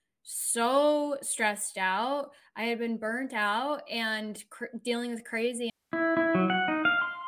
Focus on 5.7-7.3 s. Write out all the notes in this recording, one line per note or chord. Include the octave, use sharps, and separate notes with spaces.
E4
E4
F#3
F#5
D#4
F5
C6